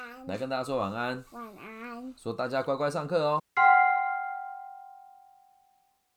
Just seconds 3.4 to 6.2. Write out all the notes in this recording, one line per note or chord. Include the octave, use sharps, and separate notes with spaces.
F#5 G5 C6 F6 C7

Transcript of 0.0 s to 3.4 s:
来跟大家说晚安。晚安。说大家乖乖上课哦。